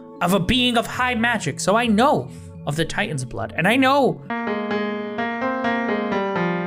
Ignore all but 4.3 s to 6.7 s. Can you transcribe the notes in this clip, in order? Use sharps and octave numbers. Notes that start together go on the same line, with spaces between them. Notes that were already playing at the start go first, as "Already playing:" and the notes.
Already playing: A#3
G#3
G#3
A#3
C4
A#3
G#3
G3
F3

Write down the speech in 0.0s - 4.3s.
of a being of high magic, so I know of the Titan's blood, and I know